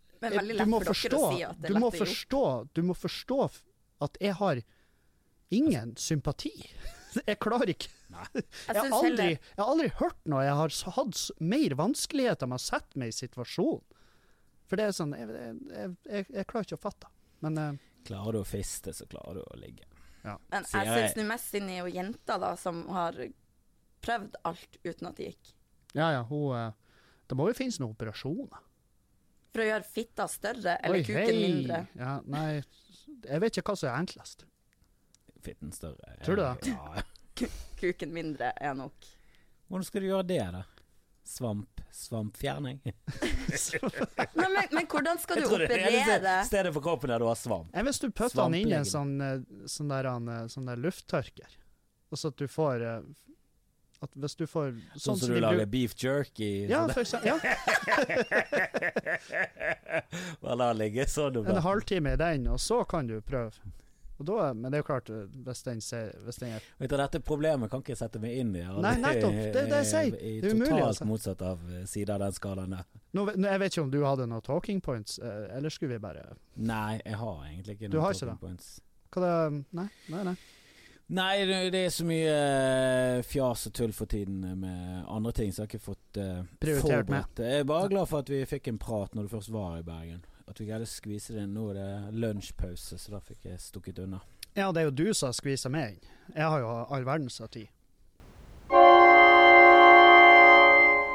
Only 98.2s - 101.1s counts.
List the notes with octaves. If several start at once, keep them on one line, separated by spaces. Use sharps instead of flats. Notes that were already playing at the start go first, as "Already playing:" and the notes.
D4 F4 G#4 C#5 G5 C6